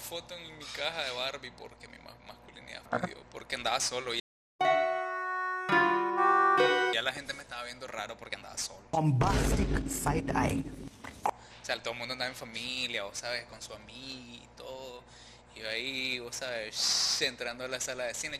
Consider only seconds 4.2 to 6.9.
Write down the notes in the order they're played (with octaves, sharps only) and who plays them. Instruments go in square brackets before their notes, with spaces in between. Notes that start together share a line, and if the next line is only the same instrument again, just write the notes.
[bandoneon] F#4 [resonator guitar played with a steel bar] E5 F#5
[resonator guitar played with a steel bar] G3 F4
[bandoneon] F#4 G4
[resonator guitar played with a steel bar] F#4 B4 [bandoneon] F#5 G6